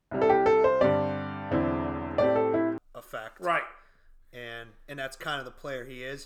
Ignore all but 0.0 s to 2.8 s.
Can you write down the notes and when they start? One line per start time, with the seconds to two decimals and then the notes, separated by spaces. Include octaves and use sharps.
0.11 C2 C3 G3 E4
0.22 A4
0.30 G4
0.46 A4
0.64 C5
0.81 G2 D3 G3 C4 G4 D5
1.50 E1 E2 D3 C4 E4
2.18 A2 A3 C4 G4 D5
2.36 A4
2.54 E4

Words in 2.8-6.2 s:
effect, Right. And and that's kind of the player he is.